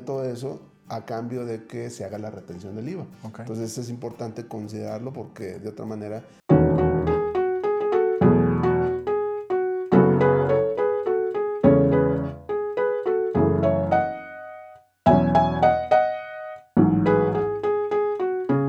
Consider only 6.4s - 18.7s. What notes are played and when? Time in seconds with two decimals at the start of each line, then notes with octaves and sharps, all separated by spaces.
6.49 E1 D#2 D#3 A3 C#4 F#4
6.78 F#4
7.07 G#4
7.35 F#4
7.63 G#4
7.81 G#4
7.92 F#4 A4
8.21 E2 B2 F#3 A3 G#4
8.63 F#4
9.07 G#4
9.50 F#4
9.92 F#1 F#2 C#3 F#3 B3 F#4 A4
10.21 G#4 B4
10.49 A4 C#5
10.77 G#4 B4
11.06 F#4 A4
11.34 G#4
11.63 E2 C#3 G#3 C#4 A4 C#5
11.91 G#4 B4
12.49 G#4
12.77 G#4 B4
13.06 F#4 A4
13.35 F#1 F#2 E3 A3 G#4
13.63 C#5 E5
13.91 D#5 F#5
15.06 E2 B2 F#3 C#4 E5 G#5
15.35 E5 G#5
15.62 D#5 F#5
15.91 D#5 F#5
16.77 A1 G#2 F#3
17.06 G#4 B4
17.35 G#4
17.63 G#4
17.91 G#4
18.19 F#4
18.49 C#3 G#4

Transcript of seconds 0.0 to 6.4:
todo eso a cambio de que se haga la retención del IVA. Ok. Entonces es importante considerarlo porque de otra manera